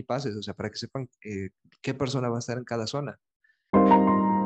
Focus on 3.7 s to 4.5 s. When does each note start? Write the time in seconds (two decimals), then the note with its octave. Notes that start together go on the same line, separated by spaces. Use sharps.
3.73 G3 C4 D#4 A#4 F5 C6
3.91 A#5
4.07 C6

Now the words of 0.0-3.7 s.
pases, o sea, para que sepan eh, qué persona va a estar en cada zona.